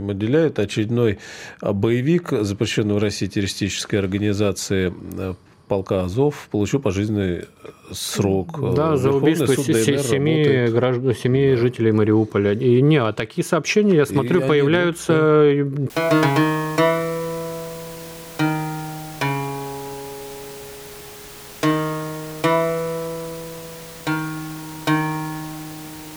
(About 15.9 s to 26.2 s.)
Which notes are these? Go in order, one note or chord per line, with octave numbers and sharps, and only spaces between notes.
E3
D#3
C#3
D#3
E3
D#3
C#3
D#3
E3
D#3
D#3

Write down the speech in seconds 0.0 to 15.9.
им уделяют. Очередной боевик, запрещенный в России террористической организации э, полка Азов получил пожизненный срок. Да, за убийство семи, граждан, семи жителей Мариуполя. И не, а такие сообщения, я смотрю, и появляются они...